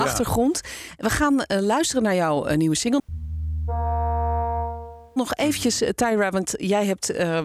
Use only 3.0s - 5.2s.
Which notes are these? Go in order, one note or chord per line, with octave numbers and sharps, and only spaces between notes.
D#2
A#3